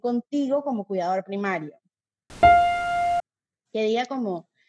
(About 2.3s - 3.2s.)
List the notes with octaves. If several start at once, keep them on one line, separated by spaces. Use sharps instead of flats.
F5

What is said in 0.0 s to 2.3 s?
contigo como cuidador primario.